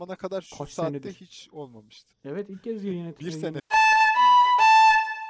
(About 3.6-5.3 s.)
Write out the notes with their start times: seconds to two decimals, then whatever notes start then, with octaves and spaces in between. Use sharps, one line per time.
3.72 A5
4.16 B5
4.60 A5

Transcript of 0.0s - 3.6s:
zamana kadar şu kaç saatte senedir? hiç olmamıştı. Evet ilk kez yayın, Bir yayın senedir.